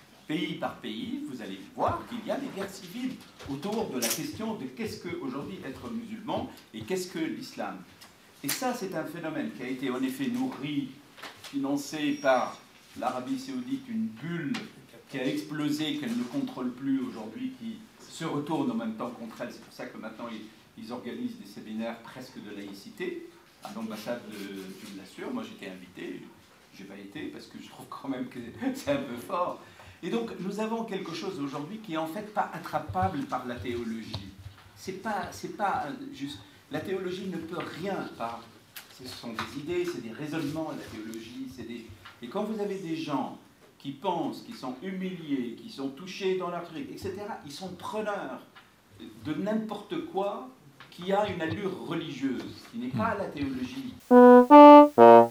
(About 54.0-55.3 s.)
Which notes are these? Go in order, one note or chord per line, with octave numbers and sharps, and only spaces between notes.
B3
D4
A#2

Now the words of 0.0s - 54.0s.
pays par pays, vous allez voir qu'il y a des guerres civiles autour de la question de qu'est-ce que aujourd'hui être musulman et qu'est-ce que l'islam. Et ça, c'est un phénomène qui a été en effet nourri, financé par l'Arabie saoudite, une bulle qui a explosé, qu'elle ne contrôle plus aujourd'hui, qui se retourne en même temps contre elle. C'est pour ça que maintenant ils organisent des séminaires presque de laïcité à l'ambassade de, tu me l'assures, moi j'étais invité, j'ai pas été parce que je trouve quand même que c'est un peu fort. Et donc nous avons quelque chose aujourd'hui qui est en fait pas attrapable par la théologie. C'est pas, c'est pas juste. La théologie ne peut rien par. Ce sont des idées, c'est des raisonnements, la théologie, c'est des. Et quand vous avez des gens qui pensent, qui sont humiliés, qui sont touchés dans leur truc, etc., ils sont preneurs de n'importe quoi qui a une allure religieuse, qui n'est pas la théologie.